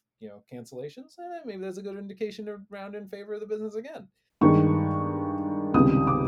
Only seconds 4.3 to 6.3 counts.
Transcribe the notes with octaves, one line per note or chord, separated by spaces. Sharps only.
G2 D#3 G#3 C#6
C#2 C3 D#3 G3 D#6
D6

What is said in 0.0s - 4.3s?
you know cancellations, eh, maybe that's a good indication to round in favor of the business again.